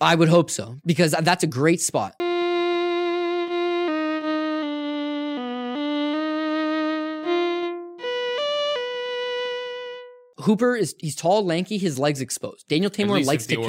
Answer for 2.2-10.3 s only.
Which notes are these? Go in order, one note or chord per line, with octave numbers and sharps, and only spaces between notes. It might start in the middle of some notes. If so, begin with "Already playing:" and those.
Already playing: F4
F4
D#4
D#4
D4
B3
D4
D#4
F4
B4
D5
B4